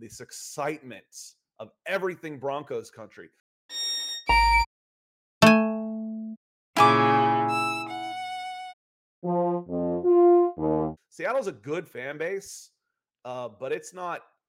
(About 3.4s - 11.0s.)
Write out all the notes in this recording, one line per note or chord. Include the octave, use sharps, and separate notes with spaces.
A#6
G#1 A#5 D7
A3 G#5
A#2 C#3 E4 G#5 D6
E6
F#5
F3
F2
F4
D#2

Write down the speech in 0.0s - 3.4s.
This excitement of everything Broncos country.